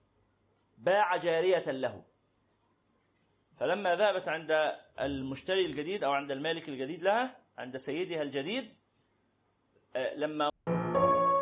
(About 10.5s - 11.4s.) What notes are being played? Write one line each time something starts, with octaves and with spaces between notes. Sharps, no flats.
A#1
C#5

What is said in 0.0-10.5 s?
باع جارية له. فلما ذهبت عند المشتري الجديد أو عند المالك الجديد لها عند سيدها الجديد آه، لما